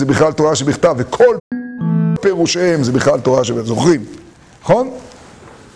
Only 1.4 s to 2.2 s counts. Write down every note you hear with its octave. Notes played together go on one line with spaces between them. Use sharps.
B3
E3 A3